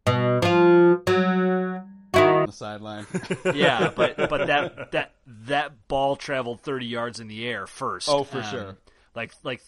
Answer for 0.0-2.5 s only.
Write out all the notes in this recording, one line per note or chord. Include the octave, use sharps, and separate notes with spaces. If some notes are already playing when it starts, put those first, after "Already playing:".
B2
F3 F4
F#3
D#3 E4 F#4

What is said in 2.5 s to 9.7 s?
the sideline. yeah, but but that that that ball traveled 30 yards in the air first. Oh, for um, sure. Like like